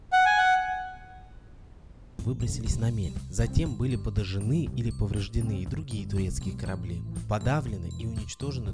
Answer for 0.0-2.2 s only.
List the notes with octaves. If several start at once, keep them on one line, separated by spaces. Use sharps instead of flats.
F#5
G#5
F#5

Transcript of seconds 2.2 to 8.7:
выбросились на мель. Затем были подожжены или повреждены и другие турецкие корабли. Подавлены и уничтожены